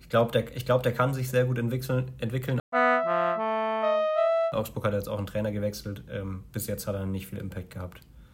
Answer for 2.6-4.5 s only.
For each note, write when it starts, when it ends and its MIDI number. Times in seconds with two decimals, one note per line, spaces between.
2.74 2.96 59
2.74 3.43 76
3.05 3.32 53
3.38 4.00 57
3.83 4.29 75
4.17 4.48 76